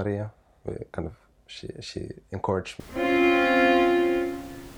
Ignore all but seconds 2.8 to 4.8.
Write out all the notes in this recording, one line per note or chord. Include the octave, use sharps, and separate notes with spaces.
C4 C#4 F4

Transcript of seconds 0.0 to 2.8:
Maria. We kind of she she encouraged